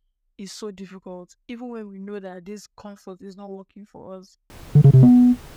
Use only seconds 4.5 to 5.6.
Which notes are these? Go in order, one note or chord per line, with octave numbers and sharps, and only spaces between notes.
D3
C#3
C3
B3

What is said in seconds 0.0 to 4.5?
is so difficult. Even when we know that this comfort is not working for us.